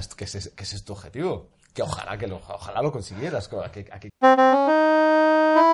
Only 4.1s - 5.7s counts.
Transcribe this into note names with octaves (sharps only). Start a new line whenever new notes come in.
C4
C4
C#4
D#4
E4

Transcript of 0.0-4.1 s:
es- que, ese, que ese es tu objetivo. Que ojalá que lo, ojalá lo consiguieras co- aquí, aquí